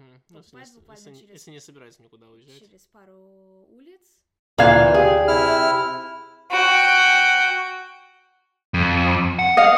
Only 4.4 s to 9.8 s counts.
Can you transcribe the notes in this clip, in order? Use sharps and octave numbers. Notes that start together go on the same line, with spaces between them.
D2 A#2 E3 D5 F5 G#6
G4 G#4
C3 E4 F6
F#4 G5
F2
F#5
D#5 F5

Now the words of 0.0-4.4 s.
Ну, если не Покупать с- буквально если не- через- Если не собирается никуда уезжать. Через пару улиц,